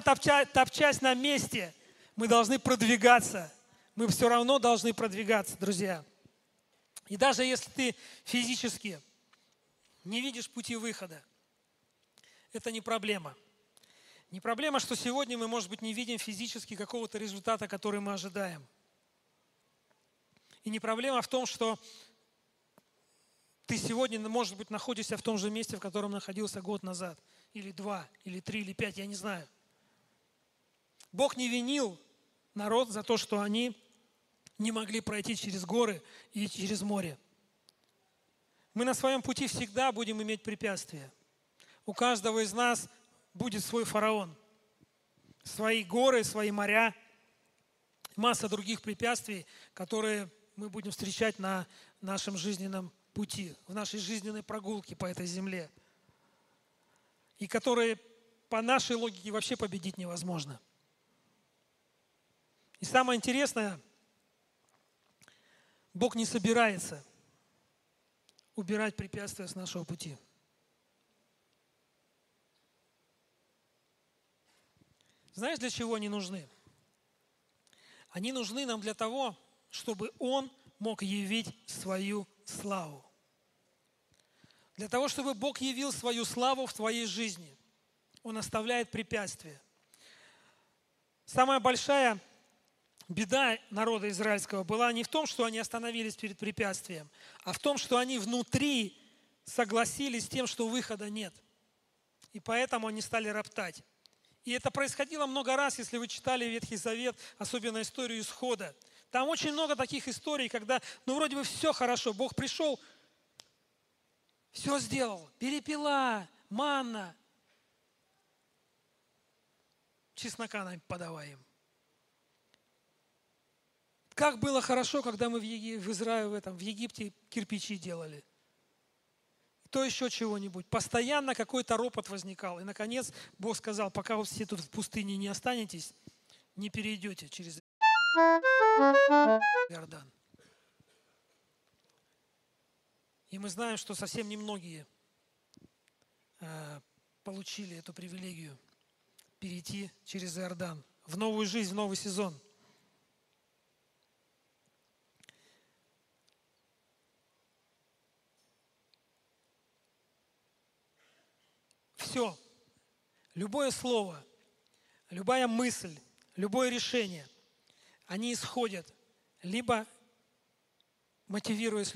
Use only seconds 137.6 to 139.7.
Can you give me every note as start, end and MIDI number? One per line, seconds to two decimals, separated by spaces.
137.82 137.94 81
137.95 138.15 89
138.16 138.36 64
138.44 138.59 72
138.60 138.78 69
138.78 138.90 61
138.93 139.06 73
139.10 139.24 62
139.25 139.36 57
139.41 139.54 80
139.55 139.62 71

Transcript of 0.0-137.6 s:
топча, топчась на месте, мы должны продвигаться. Мы все равно должны продвигаться, друзья. И даже если ты физически не видишь пути выхода, это не проблема– не проблема, что сегодня мы, может быть, не видим физически какого-то результата, который мы ожидаем. И не проблема в том, что ты сегодня, может быть, находишься в том же месте, в котором находился год назад, или два, или три, или пять, я не знаю. Бог не винил народ за то, что они не могли пройти через горы и через море. Мы на своем пути всегда будем иметь препятствия. У каждого из нас будет свой фараон. Свои горы, свои моря, масса других препятствий, которые мы будем встречать на нашем жизненном пути, в нашей жизненной прогулке по этой земле. И которые по нашей логике вообще победить невозможно. И самое интересное, Бог не собирается убирать препятствия с нашего пути. Знаешь, для чего они нужны? Они нужны нам для того, чтобы Он мог явить свою славу. Для того, чтобы Бог явил свою славу в твоей жизни, Он оставляет препятствия. Самая большая беда народа израильского была не в том, что они остановились перед препятствием, а в том, что они внутри согласились с тем, что выхода нет. И поэтому они стали роптать. И это происходило много раз, если вы читали Ветхий Завет, особенно историю исхода. Там очень много таких историй, когда, ну, вроде бы все хорошо, Бог пришел, все сделал, перепела, манна, чеснока нам подавай им. Как было хорошо, когда мы в, Еги, в Израиле, в, этом, в Египте кирпичи делали– то еще чего-нибудь. Постоянно какой-то ропот возникал. И, наконец, Бог сказал, пока вы все тут в пустыне не останетесь, не перейдете через